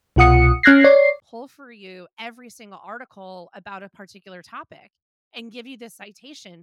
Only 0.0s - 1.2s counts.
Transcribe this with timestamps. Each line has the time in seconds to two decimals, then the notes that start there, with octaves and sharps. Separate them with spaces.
0.16 C2 B2 F4 F#5 D#6 C#7
0.63 C#4 F6 F#6 G#6 A#6 C7
0.84 C#5 D5 C7